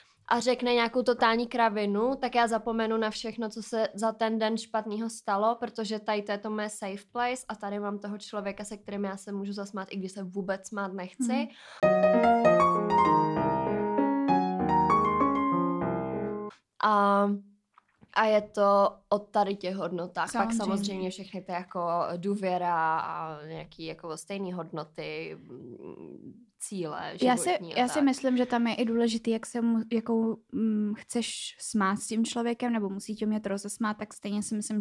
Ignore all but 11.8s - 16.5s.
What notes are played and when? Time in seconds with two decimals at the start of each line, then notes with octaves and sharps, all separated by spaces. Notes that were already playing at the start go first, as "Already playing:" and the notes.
11.83 F#3 D#5
12.03 D#5
12.13 A#3
12.23 F5
12.44 F3 D#5
12.60 C#6
12.75 G#3
12.90 A#5
12.98 C6
13.05 D#3 A#5
13.37 C2
13.67 G#3
13.98 C#4
14.28 F#3 G#5
14.59 D#2
14.69 A#5
14.90 G#3 C#6
15.05 C6
15.20 C#4 C#6
15.35 C6
15.52 F3
15.81 C2
16.13 G#3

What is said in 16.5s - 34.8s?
A a je to o tady těch hodnotách. Samozřejmě. Pak samozřejmě všechny ty jako důvěra a nějaký jako stejné hodnoty, cíle, já si, já si myslím, že tam je i důležitý, jak se mu, jakou hm, chceš smát s tím člověkem, nebo musí tě umět rozesmát, tak stejně si myslím,